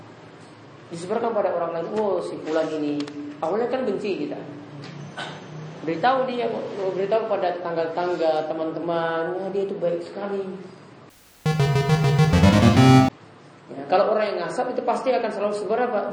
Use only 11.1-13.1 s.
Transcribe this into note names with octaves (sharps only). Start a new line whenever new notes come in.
D#3
C#3
C#3
D#3
C#3
D#3
F2 F3
G2 G3
G#2 G#3
A#2 A#3
C3 C4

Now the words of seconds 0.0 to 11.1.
Disebarkan pada orang lain. Oh, si pulang ini. Awalnya kan benci kita. Beritahu dia, beritahu pada tangga-tangga, teman-teman, oh, dia itu baik sekali.